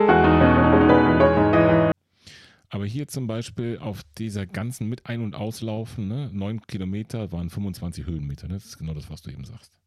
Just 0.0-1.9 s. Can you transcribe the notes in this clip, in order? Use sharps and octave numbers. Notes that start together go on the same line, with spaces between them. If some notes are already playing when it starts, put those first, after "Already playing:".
Already playing: G#3 A4
E2 F#4
E2 D#4
B2 C#4
E2 C#4
D#4
G#3 C#4
D#4
B2 B4
E2
G#3 C#5
G#2
E3 D#5
E3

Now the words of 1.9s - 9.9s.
Aber hier zum Beispiel auf dieser ganzen mit Ein- und Auslaufen, ne, 9 Kilometer waren 25 Höhenmeter. Ne? Das ist genau das, was du eben sagst.